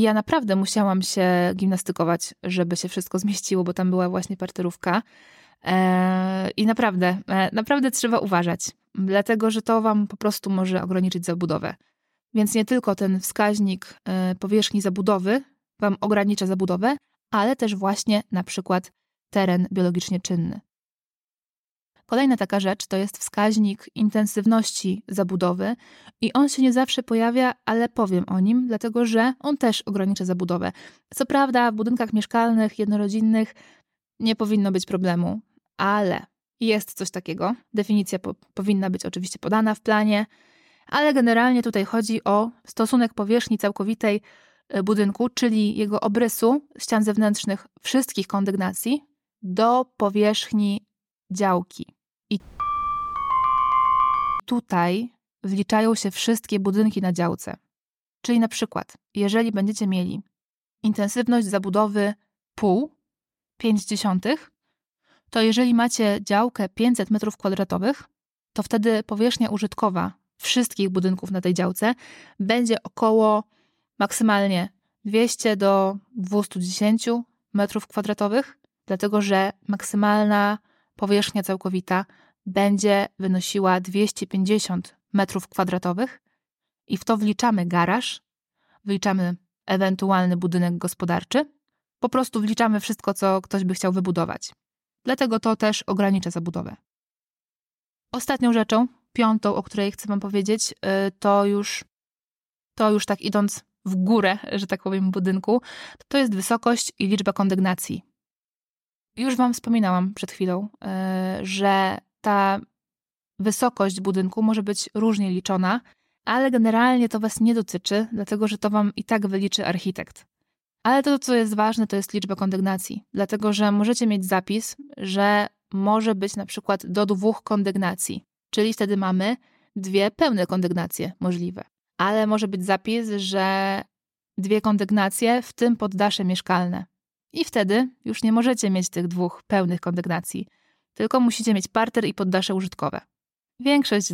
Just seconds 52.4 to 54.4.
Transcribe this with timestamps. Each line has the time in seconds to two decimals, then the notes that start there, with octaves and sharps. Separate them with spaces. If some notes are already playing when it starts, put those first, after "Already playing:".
52.60 D6
53.16 C#6
53.30 C6
53.44 D6
53.58 C#6
53.72 C6
53.85 C#6
54.00 D6
54.14 C#6